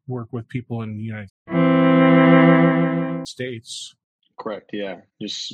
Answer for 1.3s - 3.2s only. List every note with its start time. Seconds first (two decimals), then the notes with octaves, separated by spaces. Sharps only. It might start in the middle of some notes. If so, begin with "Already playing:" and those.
1.49 E3 C4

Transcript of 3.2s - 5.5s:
States. Correct. Yeah. Just